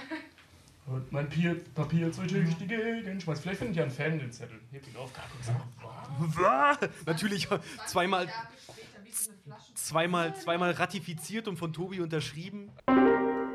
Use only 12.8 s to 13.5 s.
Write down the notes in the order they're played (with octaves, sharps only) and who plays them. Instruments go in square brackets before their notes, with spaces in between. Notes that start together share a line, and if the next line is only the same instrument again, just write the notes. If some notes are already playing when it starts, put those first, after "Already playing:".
[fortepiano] C4
G4
A#4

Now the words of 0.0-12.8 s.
Und mein Pier, Papier zu durch die Gegend schmeißt. Vielleicht findet ja ein Fan den Zettel. Hebt ihn auf, Natürlich zweimal, wie so eine Flasche. zweimal, zweimal ratifiziert und von Tobi unterschrieben.